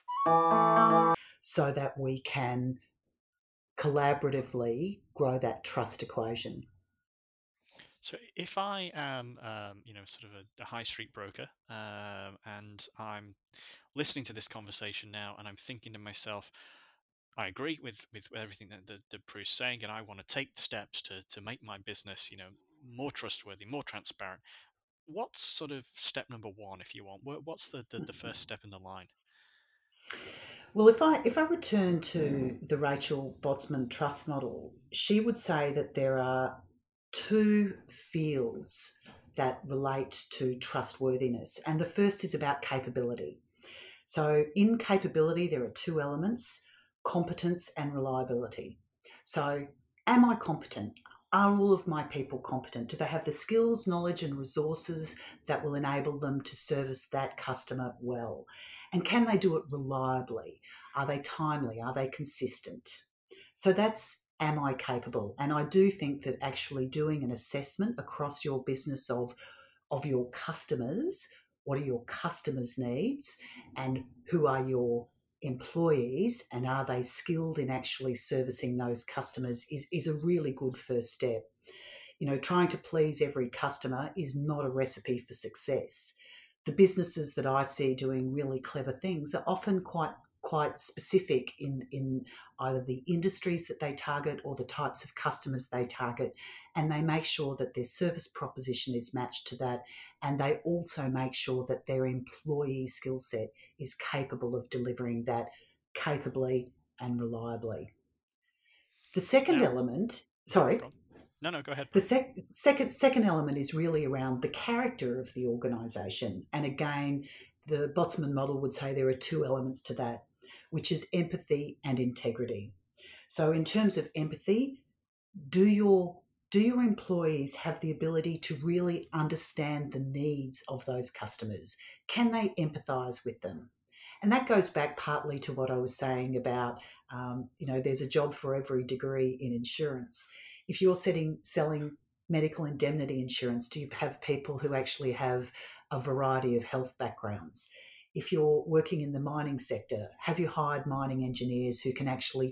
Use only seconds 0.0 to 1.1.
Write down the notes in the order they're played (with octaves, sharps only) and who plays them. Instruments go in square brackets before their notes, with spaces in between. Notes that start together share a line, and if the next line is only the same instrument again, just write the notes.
[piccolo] B5
C#6
[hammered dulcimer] E3 [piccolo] D6
[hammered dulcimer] A3
A3
E3